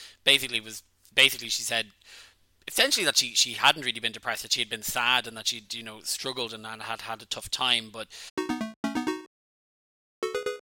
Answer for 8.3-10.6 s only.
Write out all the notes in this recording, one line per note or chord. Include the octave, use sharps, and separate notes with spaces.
D#4 F#4
B3 D#4
A3
A3 C#4
B3 D#4
D#4 F#4
F#4 A4
G#4 B4
G#4 B4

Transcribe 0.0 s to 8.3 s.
basically was basically she said essentially that she she hadn't really been depressed that she had been sad and that she'd you know struggled and had, had a tough time but